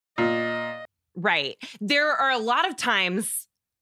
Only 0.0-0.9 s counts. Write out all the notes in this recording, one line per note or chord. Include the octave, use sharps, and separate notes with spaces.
A#2 D#5